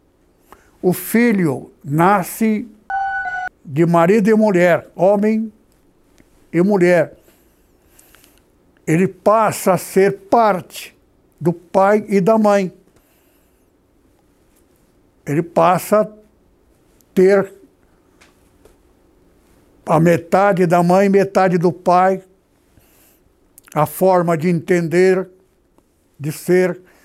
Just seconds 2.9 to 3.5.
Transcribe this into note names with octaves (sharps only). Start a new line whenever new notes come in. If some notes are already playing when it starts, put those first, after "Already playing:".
Already playing: G5 F#6
F#5 F#6